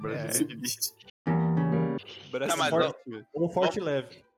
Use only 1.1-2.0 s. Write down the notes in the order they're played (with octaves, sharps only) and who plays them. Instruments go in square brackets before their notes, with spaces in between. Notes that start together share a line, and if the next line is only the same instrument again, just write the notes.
[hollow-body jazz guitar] E2 [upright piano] G3 A#3
[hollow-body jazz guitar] C#3
[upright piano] G3 A#3